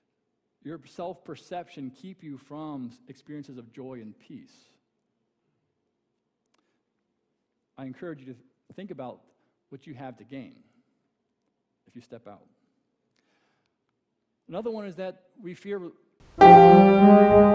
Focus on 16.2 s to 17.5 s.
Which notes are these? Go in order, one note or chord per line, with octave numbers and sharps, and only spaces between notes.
F3 G4
G3
G#3